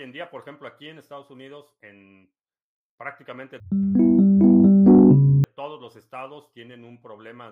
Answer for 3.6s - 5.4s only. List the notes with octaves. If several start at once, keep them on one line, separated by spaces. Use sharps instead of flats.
G3
B3 E4
G3
B3 E4
G3
B3 D4 F#4
C#3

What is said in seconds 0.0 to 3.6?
en día, por ejemplo, aquí en Estados Unidos, en prácticamente